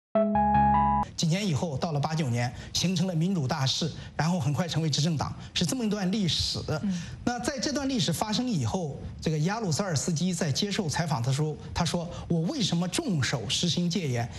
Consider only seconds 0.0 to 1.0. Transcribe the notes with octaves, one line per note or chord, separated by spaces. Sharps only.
G#3 E5
C#2 G#5
C#2 G#5
C#3 B5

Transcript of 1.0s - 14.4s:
几年以后，到了八九年，形成了民主大势，然后很快成为执政党，是这么一段历史。那在这段历史发生以后，这个亚鲁萨尔斯基在接受采访的时候，他说：“我为什么重手实行戒严？